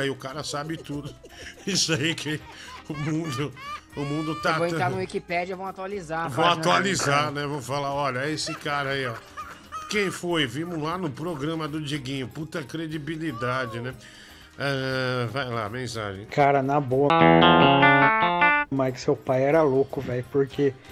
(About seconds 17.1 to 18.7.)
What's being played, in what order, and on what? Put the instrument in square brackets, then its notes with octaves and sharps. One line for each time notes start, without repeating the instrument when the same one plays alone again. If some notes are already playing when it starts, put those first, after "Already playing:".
Already playing: [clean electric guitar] E3
E2
F3
C#3
D4
A3
F3
D4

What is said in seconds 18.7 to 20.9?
Mike, seu pai era louco, velho. Porque